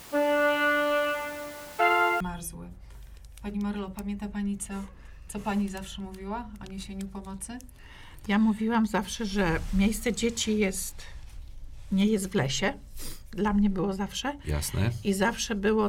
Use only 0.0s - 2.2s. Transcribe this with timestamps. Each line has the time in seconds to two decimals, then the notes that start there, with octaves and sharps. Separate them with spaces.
0.13 D4
1.80 F4 A4 F5